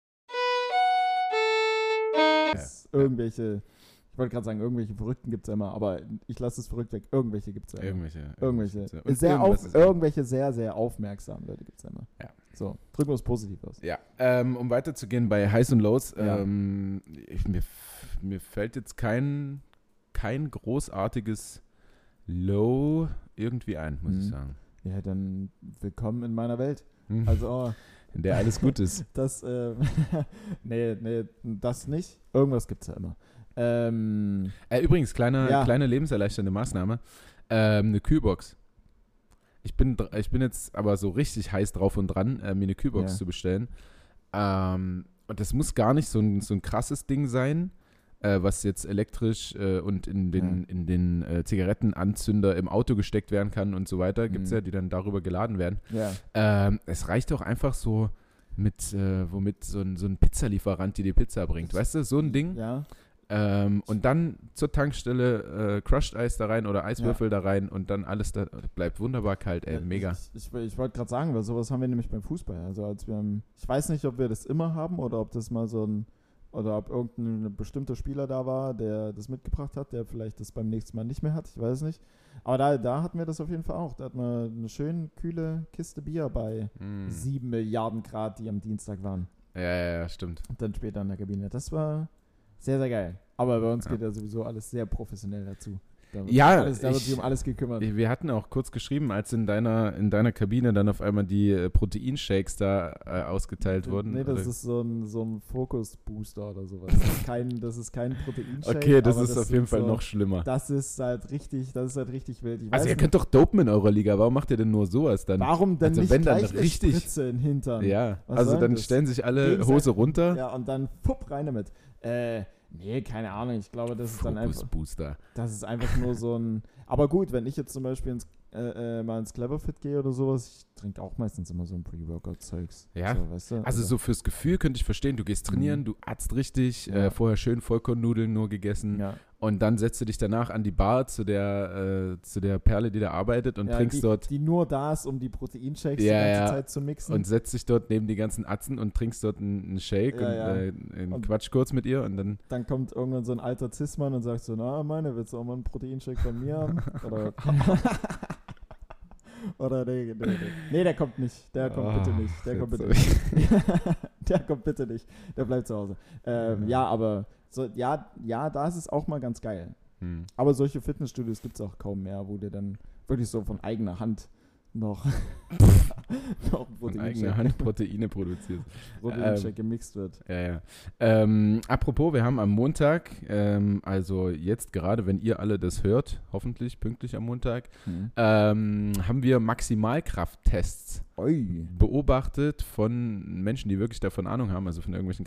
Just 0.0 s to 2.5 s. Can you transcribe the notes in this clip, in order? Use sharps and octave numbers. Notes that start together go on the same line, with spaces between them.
B4
F#5
A4
D#4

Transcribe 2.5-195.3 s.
ist irgendwelche, ich wollte gerade sagen, irgendwelche Verrückten gibt's ja immer, aber ich lasse es verrückt weg. Irgendwelche gibt's ja immer. Irgendwelche. Irgendwelche. Und Sehr auf, irgendwelche sehr, sehr aufmerksamen Leute gibt's ja immer. Ja. So, drücken wir es positiv aus. Ja, ähm, um weiterzugehen bei Highs und Lows, Ja. ähm, ich, mir, mir fällt jetzt kein, kein großartiges Low irgendwie ein, muss ich Mhm. sagen. Ja, dann willkommen in meiner Welt. Hm. Also, oh, In der alles gut ist. das, äh, nee, nee, das nicht. Irgendwas gibt's ja immer. Ähm, Äh, übrigens, kleine, Ja. kleine lebenserleichternde Maßnahme. Ähm, eine Kühlbox. Ich bin, ich bin jetzt aber so richtig heiß drauf und dran, äh, mir eine Kühlbox Ja. zu bestellen. Ähm, und das muss gar nicht so ein, so ein krasses Ding sein, äh, was jetzt elektrisch äh, und in den, Ja. in den äh, Zigarettenanzünder im Auto gesteckt werden kann und so weiter. Gibt es Mhm. ja, die dann darüber geladen werden. Ähm, es reicht auch einfach so mit, äh, womit so ein, so ein Pizzalieferant dir die Pizza bringt. Weißt du, so ein Ding. Ja, Ähm, und dann zur Tankstelle äh, Crushed Eis da rein oder Eiswürfel da rein und dann alles da bleibt wunderbar kalt, ey, Ja, mega. Ich, ich, ich wollte gerade sagen, weil sowas haben wir nämlich beim Fußball. Also als wir, ich weiß nicht, ob wir das immer haben oder ob das mal so ein, oder ob irgendein bestimmter Spieler da war, der das mitgebracht hat, der vielleicht das beim nächsten Mal nicht mehr hat. Ich weiß nicht. Aber da, da hatten wir das auf jeden Fall auch. Da hatten wir eine schön kühle Kiste Bier bei Mm. sieben Milliarden Grad, die am Dienstag waren. Ja, ja, ja, stimmt. Und dann später in der Kabine. Das war sehr, sehr geil. Aber bei uns Ja. geht ja sowieso alles sehr professionell dazu. Da Ja, alles, da wird ich- sich um alles gekümmert. Wir hatten auch kurz geschrieben, als in deiner, in deiner Kabine dann auf einmal die äh, Proteinshakes da äh, ausgeteilt wurden. Nee, das oder- ist so ein, so ein Fokus-Booster oder sowas. Das ist kein, das ist kein Proteinshake. okay, das ist auf jeden Fall so, noch schlimmer. Das ist halt richtig, das ist halt richtig wild. Ich Also ihr könnt doch dopen in eurer Liga, warum macht ihr denn nur sowas dann? nicht, warum denn also nicht wenn dann richtig- Spritze in Hintern? ja, Was also dann das? stellen sich alle Gegenseitig- Hose runter. Ja, und dann fupp rein damit. Äh, nee, keine Ahnung. Ich glaube, das ist dann einfach, Booster. das ist einfach nur so ein. Aber gut, wenn ich jetzt zum Beispiel ins, äh, äh, mal ins Cleverfit gehe oder sowas, ich trinke auch meistens immer so ein Pre-Workout-Zeugs. Ja. So, weißt du? Also so fürs Gefühl könnte ich verstehen, du gehst trainieren, Mhm. du atzt richtig, Ja. äh, vorher schön Vollkornnudeln nur gegessen ja. Und dann setzt du dich danach an die Bar zu der, äh, zu der Perle, die da arbeitet und ja, trinkst die, dort Die nur da ist, um die Proteinshakes Ja, die ganze ja. Zeit zu mixen. und setzt dich dort neben die ganzen Atzen und trinkst dort einen, Shake Ja, und ja. Äh, einen Und- Quatsch kurz mit ihr und dann dann kommt irgendwann so ein alter Cis-Mann und sagt so, na meine, willst du auch mal einen Proteinshake von mir haben? Oder, oder nee, nee, nee. Nee, der kommt nicht. Der kommt bitte nicht. Der Ah, kommt bitte nicht. der kommt bitte nicht. Der bleibt zu Hause. Ähm, ja, aber so, ja, ja, da ist es auch mal ganz geil. Hm. Aber solche Fitnessstudios gibt es auch kaum mehr, wo dir dann wirklich so von eigener Hand noch, noch ein Von eigener Proteinshake, Hand Proteine produzierst. Proteinshake Ähm, gemixt wird. Ja, ja. Ähm, apropos, wir haben am Montag, ähm, also jetzt gerade, wenn ihr alle das hört, hoffentlich pünktlich am Montag, Hm. ähm, haben wir Maximalkrafttests beobachtet von Menschen, die wirklich davon Ahnung haben, also von irgendwelchen